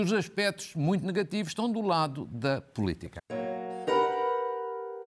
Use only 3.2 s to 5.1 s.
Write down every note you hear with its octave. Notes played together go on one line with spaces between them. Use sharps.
F#3 A#3
G4 A#4 B4 F#5